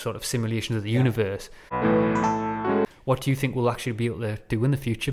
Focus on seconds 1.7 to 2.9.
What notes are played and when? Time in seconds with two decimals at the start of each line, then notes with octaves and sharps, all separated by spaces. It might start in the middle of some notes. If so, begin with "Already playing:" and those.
Already playing: B1 B3 B4
1.82 A2 E3 A3
2.15 B4
2.23 A2 A4
2.65 G#3 C#4 F#4